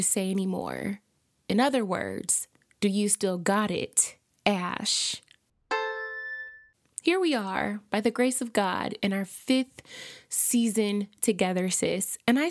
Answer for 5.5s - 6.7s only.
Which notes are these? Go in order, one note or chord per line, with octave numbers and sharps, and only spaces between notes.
A4 C5 A6